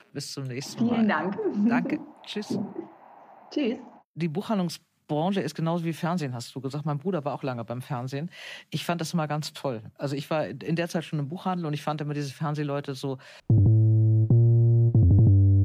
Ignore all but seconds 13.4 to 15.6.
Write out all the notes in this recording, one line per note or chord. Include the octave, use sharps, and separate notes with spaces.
A2
G2
A2
A#2
A2
F2
G2
A2
G2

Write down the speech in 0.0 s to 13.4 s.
Bis zum nächsten Mal. Vielen Dank. Danke. Tschüss. Tschüss. Die Buchhandlungs Branche ist genauso wie Fernsehen, hast du gesagt. Mein Bruder war auch lange beim Fernsehen. Ich fand das immer ganz toll. Also ich war in der Zeit schon im Buchhandel und ich fand immer diese Fernsehleute so,